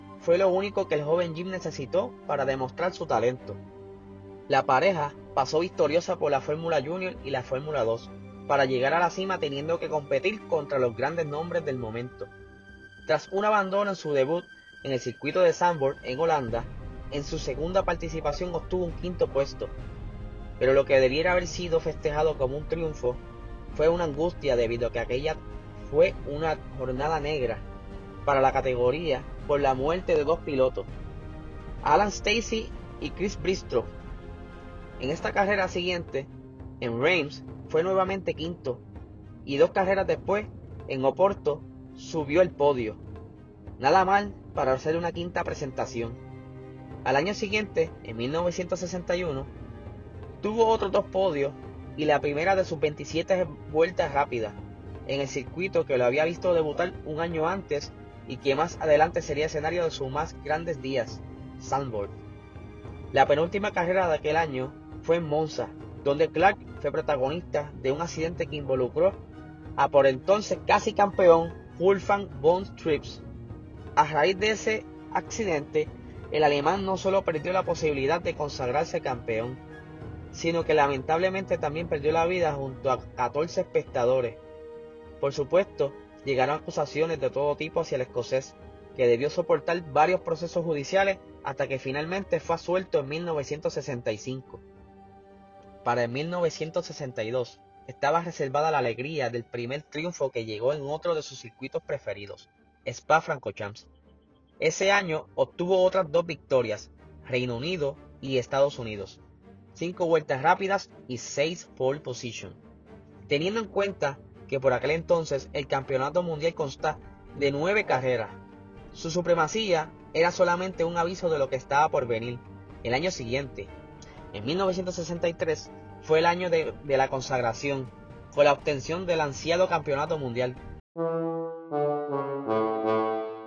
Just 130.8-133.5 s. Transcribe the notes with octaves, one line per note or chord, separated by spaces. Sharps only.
E3
D3
C#3
A2
A2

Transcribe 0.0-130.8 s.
fue lo único que el joven Jim necesitó para demostrar su talento. La pareja pasó victoriosa por la Fórmula Junior y la Fórmula 2, para llegar a la cima teniendo que competir contra los grandes nombres del momento. Tras un abandono en su debut en el circuito de Zandvoort en Holanda, en su segunda participación obtuvo un quinto puesto, pero lo que debiera haber sido festejado como un triunfo fue una angustia debido a que aquella fue una jornada negra para la categoría por la muerte de dos pilotos, Alan Stacy y Chris Bristow. En esta carrera siguiente, en Reims, fue nuevamente quinto y dos carreras después, en Oporto, subió el podio. Nada mal para hacer una quinta presentación. Al año siguiente, en 1961, tuvo otros dos podios y la primera de sus 27 vueltas rápidas en el circuito que lo había visto debutar un año antes y que más adelante sería escenario de sus más grandes días, Sandboard. La penúltima carrera de aquel año fue en Monza, donde Clark fue protagonista de un accidente que involucró a por entonces casi campeón Wolfgang von Trips. A raíz de ese accidente, el alemán no solo perdió la posibilidad de consagrarse campeón, sino que lamentablemente también perdió la vida junto a 14 espectadores. Por supuesto, llegaron acusaciones de todo tipo hacia el escocés, que debió soportar varios procesos judiciales hasta que finalmente fue asuelto en 1965. Para el 1962 estaba reservada la alegría del primer triunfo que llegó en otro de sus circuitos preferidos, Spa-Francorchamps, ese año obtuvo otras dos victorias, Reino Unido y Estados Unidos, cinco vueltas rápidas y seis pole position. Teniendo en cuenta que por aquel entonces el campeonato mundial consta de nueve carreras, su supremacía era solamente un aviso de lo que estaba por venir. El año siguiente, en 1963, fue el año de, la consagración, con la obtención del ansiado campeonato mundial,